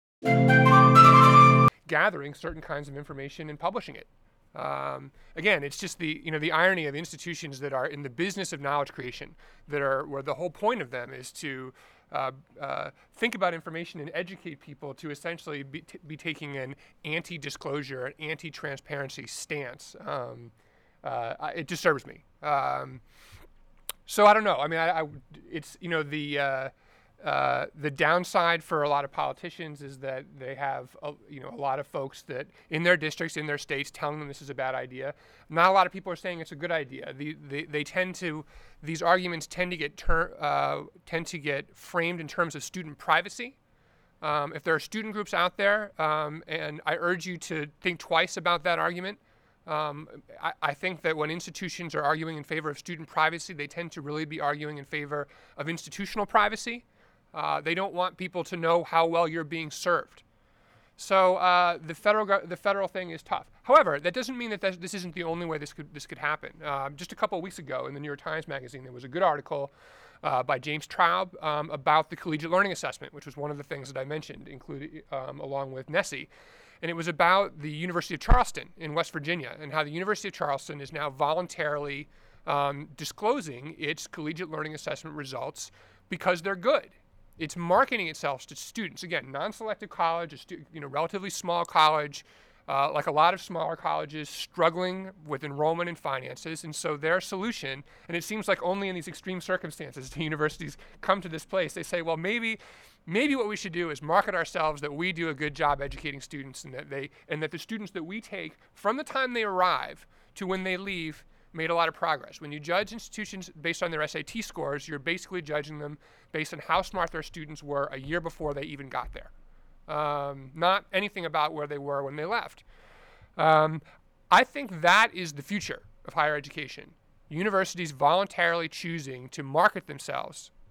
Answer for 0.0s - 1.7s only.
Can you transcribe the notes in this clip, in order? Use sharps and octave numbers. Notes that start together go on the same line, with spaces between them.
C3 E3 A3 C4 E4 F5
G5
C6
D6
E6
D6
C6
D6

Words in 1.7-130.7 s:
gathering certain kinds of information and publishing it. Um, again, it's just the you know the irony of institutions that are in the business of knowledge creation, that are where the whole point of them is to uh, uh, think about information and educate people to essentially be, t- be taking an anti-disclosure, an anti-transparency stance. Um, uh, it disturbs me. Um, so I don't know. I mean, I, I it's you know the uh, uh, the downside for a lot of politicians is that they have a, you know a lot of folks that in their districts, in their states, telling them this is a bad idea. Not a lot of people are saying it's a good idea. The, the, they tend to these arguments tend to get ter- uh, tend to get framed in terms of student privacy. Um, if there are student groups out there, um, and I urge you to think twice about that argument. Um, I, I, think that when institutions are arguing in favor of student privacy, they tend to really be arguing in favor of institutional privacy. Uh, they don't want people to know how well you're being served. So uh, the federal the federal thing is tough. However, that doesn't mean that this isn't the only way this could this could happen. Uh, just a couple weeks ago, in the New York Times Magazine, there was a good article uh, by James Traub um, about the collegiate learning assessment, which was one of the things that I mentioned, including um, along with NSSE, and it was about the University of Charleston in West Virginia and how the University of Charleston is now voluntarily um, disclosing its collegiate learning assessment results because they're good it's marketing itself to students. Again, non-selective college, a stu- you know, relatively small college, uh, like a lot of smaller colleges, struggling with enrollment and finances. And so their solution, and it seems like only in these extreme circumstances do universities come to this place. They say, well, maybe, maybe what we should do is market ourselves that we do a good job educating students, and that they, and that the students that we take from the time they arrive to when they leave made a lot of progress. When you judge institutions based on their SAT scores, you're basically judging them based on how smart their students were a year before they even got there, um, not anything about where they were when they left. Um, I think that is the future of higher education. Universities voluntarily choosing to market themselves